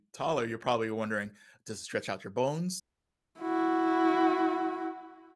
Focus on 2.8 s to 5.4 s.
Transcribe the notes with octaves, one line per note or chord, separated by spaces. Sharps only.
E4 F#4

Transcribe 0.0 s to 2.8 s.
taller, you're probably wondering, does it stretch out your bones?